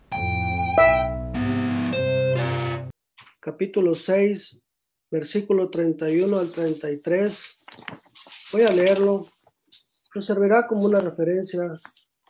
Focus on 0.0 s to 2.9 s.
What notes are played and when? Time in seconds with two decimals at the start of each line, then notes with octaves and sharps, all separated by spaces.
0.12 F2 A2 G5
0.78 B1 E5
1.35 G#2 C3 F3 B3
1.93 G2 C3 C5
2.36 F4 D5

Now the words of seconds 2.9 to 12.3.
capítulo 6, versículo 31 al 33. Voy a leerlo. Nos servirá como una referencia